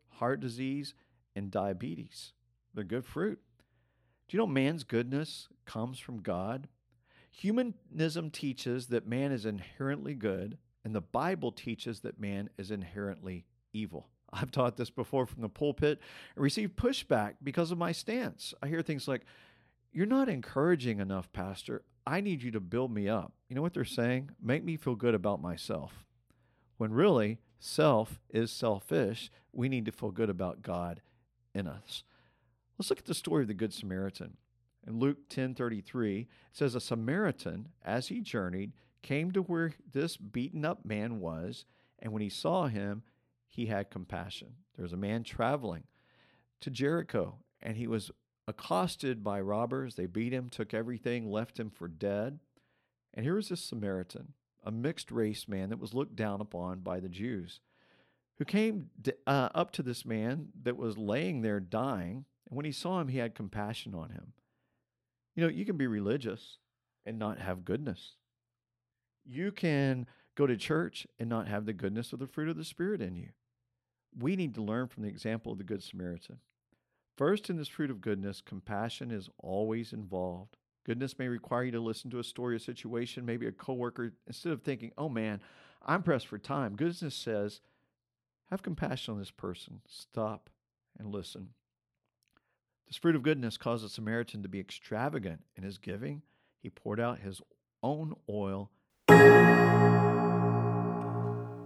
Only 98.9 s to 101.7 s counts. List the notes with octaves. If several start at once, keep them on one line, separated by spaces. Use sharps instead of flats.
A#1 G#4 G#6 A#6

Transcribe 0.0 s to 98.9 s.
heart disease, and diabetes. They're good fruit. Do you know man's goodness comes from God? Humanism teaches that man is inherently good, and the Bible teaches that man is inherently evil. I've taught this before from the pulpit and received pushback because of my stance. I hear things like, You're not encouraging enough, Pastor. I need you to build me up. You know what they're saying? Make me feel good about myself. When really, self is selfish. We need to feel good about God in us. Let's look at the story of the Good Samaritan. In Luke 10:33, it says a Samaritan as he journeyed came to where this beaten up man was, and when he saw him, he had compassion. There was a man traveling to Jericho, and he was accosted by robbers. They beat him, took everything, left him for dead. And here was this Samaritan a mixed race man that was looked down upon by the Jews, who came uh, up to this man that was laying there dying. And when he saw him, he had compassion on him. You know, you can be religious and not have goodness. You can go to church and not have the goodness of the fruit of the Spirit in you. We need to learn from the example of the Good Samaritan. First, in this fruit of goodness, compassion is always involved. Goodness may require you to listen to a story, a situation, maybe a coworker, instead of thinking, oh man, I'm pressed for time. Goodness says, have compassion on this person. Stop and listen. This fruit of goodness caused the Samaritan to be extravagant in his giving. He poured out his own oil